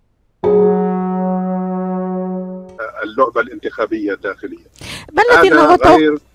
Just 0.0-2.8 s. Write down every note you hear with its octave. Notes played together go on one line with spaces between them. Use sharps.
F#3 G#4